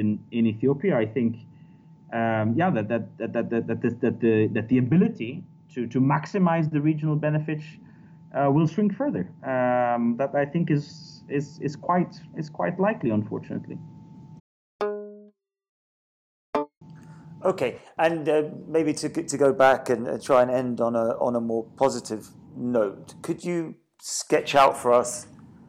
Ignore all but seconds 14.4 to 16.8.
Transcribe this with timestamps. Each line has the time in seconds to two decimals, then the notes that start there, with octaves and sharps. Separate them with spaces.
14.81 G#3
16.55 D3 D4